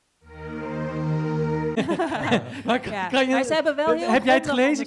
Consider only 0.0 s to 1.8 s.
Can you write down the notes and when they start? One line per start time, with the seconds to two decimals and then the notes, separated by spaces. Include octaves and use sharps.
0.20 D#2 D#3 A#4
0.54 C5
0.88 A#4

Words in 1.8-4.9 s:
maar, kan, Ja, kan je, maar ze hebben wel heel heb jij het gelezen?